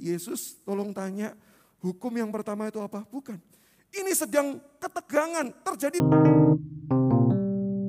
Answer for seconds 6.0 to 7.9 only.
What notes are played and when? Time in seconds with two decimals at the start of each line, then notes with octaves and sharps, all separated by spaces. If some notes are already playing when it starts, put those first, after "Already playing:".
Already playing: C3 D#3 C4 D#4
6.12 D#3 D#4
6.25 D3 D4
6.91 C3 C4
7.11 A#2 A#3
7.30 G3